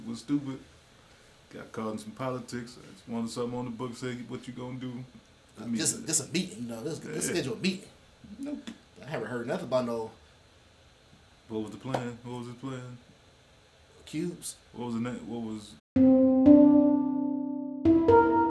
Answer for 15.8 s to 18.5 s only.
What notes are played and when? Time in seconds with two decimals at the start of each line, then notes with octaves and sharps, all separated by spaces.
15.96 C4
16.46 D4
17.85 E4
18.08 A#4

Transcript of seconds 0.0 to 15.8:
was stupid. Got caught in some politics. I just wanted something on the book say what you gonna do. I mean, this this a meeting, you know. This this Yeah. schedule a meeting. Nope. I haven't heard nothing about no what was the plan? What was his plan? Cubes. What was the name? What was